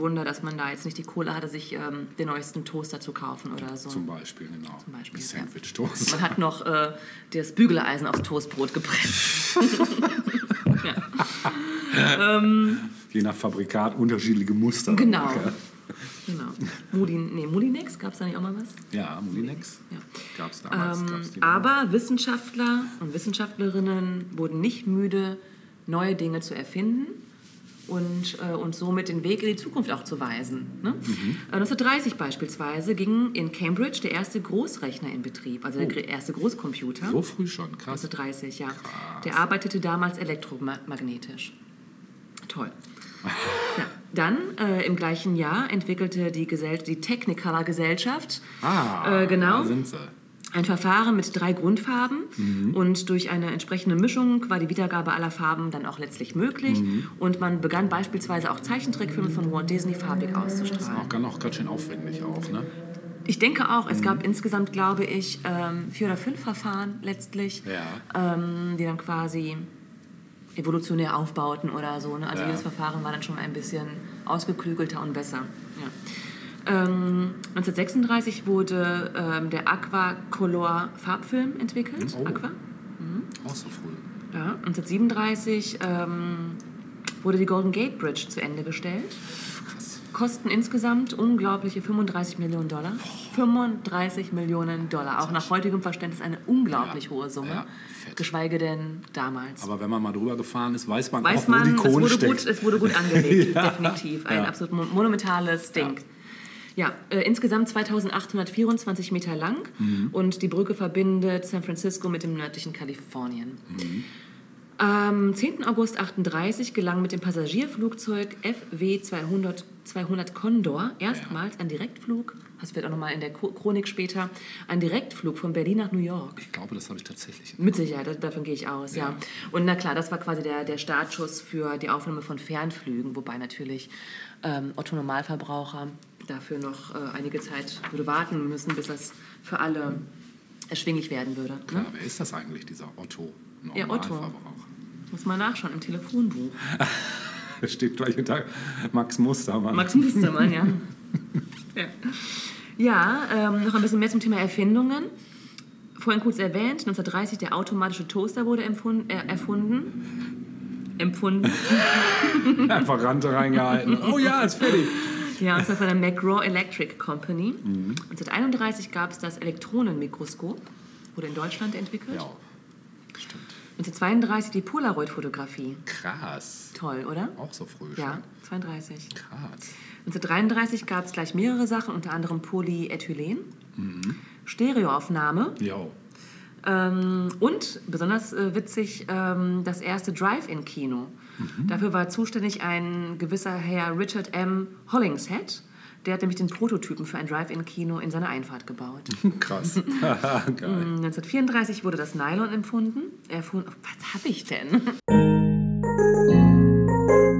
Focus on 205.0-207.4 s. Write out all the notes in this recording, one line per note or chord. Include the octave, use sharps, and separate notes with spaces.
G#1 G#2 D#3 G#3 A#4
A#4
G#4
G#4
C2 A#2 F3 C4
A#4
G#4 C5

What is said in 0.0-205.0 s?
Wunder, dass man da jetzt nicht die Kohle hatte, sich ähm, den neuesten Toaster zu kaufen oder so. Zum Beispiel, genau. Zum Beispiel. Sandwich-Toast. Man hat noch äh, das Bügeleisen aufs Toastbrot gepresst. Je nach Fabrikat unterschiedliche Muster. Genau. Ja. Genau. Mudin, nee, Mudinex, gab es da nicht auch mal was? Ja, Molinex. Ja. Gab es damals. Ähm, gab's aber Wissenschaftler und Wissenschaftlerinnen wurden nicht müde, neue Dinge zu erfinden und, äh, und somit den Weg in die Zukunft auch zu weisen. Ne? Mhm. Äh, 1930 beispielsweise ging in Cambridge der erste Großrechner in Betrieb, also der gr- erste Großcomputer. Oh. So früh schon, krass. 1930, ja. Der arbeitete damals elektromagnetisch. Toll. Dann äh, im gleichen Jahr entwickelte die, Gesell die Technicolor Gesellschaft Ah, äh, genau da sind sie. ein Verfahren mit drei Grundfarben und durch eine entsprechende Mischung war die Wiedergabe aller Farben dann auch letztlich möglich und man begann beispielsweise auch Zeichentrickfilme von Walt Disney farbig auszustrahlen. Auch ganz, auch ganz schön aufwendig auch, ne? Ich denke auch, es gab insgesamt, glaube ich, ähm, vier oder fünf Verfahren letztlich, Ja. ähm, die dann quasi evolutionär aufbauten oder so. Ne? Also Ja. jedes Verfahren war dann schon ein bisschen ausgeklügelter und besser. Ja. Ähm, 1936 wurde ähm, der Aquacolor Farbfilm entwickelt. Oh. Aqua. Auch so früh. Ja. 1937 ähm, wurde die Golden Gate Bridge zu Ende gestellt. Kosten insgesamt unglaubliche 35 Millionen Dollar. 35 Millionen Dollar. Auch nach heutigem Verständnis eine unglaublich Ja, hohe Summe. ja. Geschweige denn damals. Aber wenn man mal drüber gefahren ist, weiß man Weiß auch, wo man, die es Kohle wurde, steckt. gut, es wurde gut angelegt, Ja. definitiv. Ein absolut mon- monumentales Ding. Ja, äh, insgesamt 2824 Meter lang Mhm. und die Brücke verbindet San Francisco mit dem nördlichen Kalifornien. Mhm. Am 10. August 38 gelang mit dem Passagierflugzeug FW 200, 200 Condor erstmals ein Direktflug, das wird auch nochmal in der Chronik später, ein Direktflug von Berlin nach New York. Ich glaube, das habe ich tatsächlich. Mit Sicherheit, da- davon gehe ich aus, ja. Ja. Und na klar, das war quasi der, der Startschuss für die Aufnahme von Fernflügen, wobei natürlich ähm, Otto Normalverbraucher dafür noch äh, einige Zeit würde warten müssen, bis das für alle erschwinglich werden würde. Ne? Klar, wer ist das eigentlich, dieser Otto? Ja, Otto. Normalverbraucher? Muss mal nachschauen im Telefonbuch. Da steht gleich hinter Max Mustermann. Max Mustermann, ja. ja, ja ähm, noch ein bisschen mehr zum Thema Erfindungen. Vorhin kurz erwähnt, 1930 der automatische Toaster wurde äh, erfunden. Empfunden. Einfach Rante reingehalten. Oh ja, ist fertig. Ja, und zwar von der McGraw Electric Company. 1931 gab es das Elektronenmikroskop, wurde in Deutschland entwickelt. Ja. 1932 die Polaroid-Fotografie. Krass. Toll, oder? Auch so früh Ja, schon. 32. Krass. 1933 gab es gleich mehrere Sachen, unter anderem Polyethylen, Stereoaufnahme, Jo. Ähm, und besonders äh, witzig, ähm, das erste Drive-In-Kino. Mhm. Dafür war zuständig ein gewisser Herr Richard M. Hollingshead. Der hat nämlich den Prototypen für ein Drive-In-Kino in seiner Einfahrt gebaut. Krass. Geil. 1934 wurde das Nylon empfunden. Erfunden. Oh, was habe ich denn?